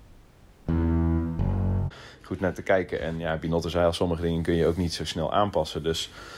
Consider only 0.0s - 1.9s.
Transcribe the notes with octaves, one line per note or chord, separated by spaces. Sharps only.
E2
F#1